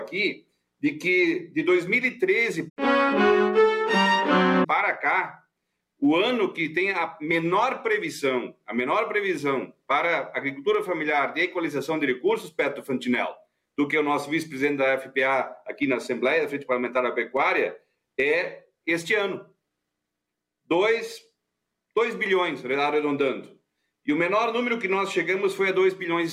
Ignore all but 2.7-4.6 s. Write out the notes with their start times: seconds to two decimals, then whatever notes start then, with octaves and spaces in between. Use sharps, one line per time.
2.82 B3 C#4
3.14 G#3 F#4
3.56 A4
3.88 G3 A#5
4.25 F#3 C4 D4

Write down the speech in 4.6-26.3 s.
para cá, o ano que tem a menor previsão, a menor previsão para agricultura familiar de equalização de recursos, Petro Fantinel, do que o nosso vice-presidente da FPA aqui na Assembleia, da Frente Parlamentar da Pecuária, é este ano. 2, 2 bilhões, arredondando. E o menor número que nós chegamos foi a 2 bilhões